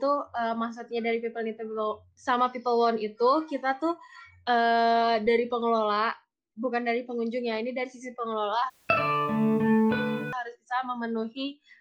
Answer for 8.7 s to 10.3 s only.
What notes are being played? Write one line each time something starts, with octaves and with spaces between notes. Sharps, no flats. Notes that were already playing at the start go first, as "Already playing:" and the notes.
E5
D3 D5
A3
A3
D3 B4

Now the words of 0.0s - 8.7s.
tuh uh, maksudnya dari people need people sama people one itu kita tuh uh, dari pengelola bukan dari pengunjung ya. Ini dari sisi pengelola